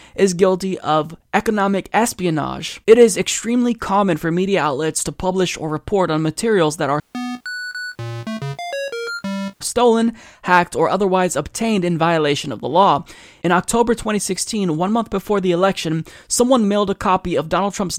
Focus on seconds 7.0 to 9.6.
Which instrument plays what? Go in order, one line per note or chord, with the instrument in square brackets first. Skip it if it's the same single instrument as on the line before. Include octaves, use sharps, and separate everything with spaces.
[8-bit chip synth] B3
F#6
F#6
A#2
A3
C#3
F5
C#5
A#4
F6
G3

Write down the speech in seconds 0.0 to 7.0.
is guilty of economic espionage. It is extremely common for media outlets to publish or report on materials that are